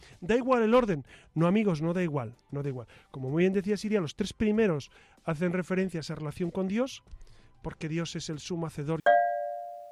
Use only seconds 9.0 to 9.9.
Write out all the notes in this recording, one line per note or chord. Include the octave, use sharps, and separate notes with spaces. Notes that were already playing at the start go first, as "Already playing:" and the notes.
D5 F5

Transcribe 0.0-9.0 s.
da igual el orden. No, amigos, no da igual, no da igual. Como muy bien decía Siria, los tres primeros hacen referencia a esa relación con Dios, porque Dios es el sumo hacedor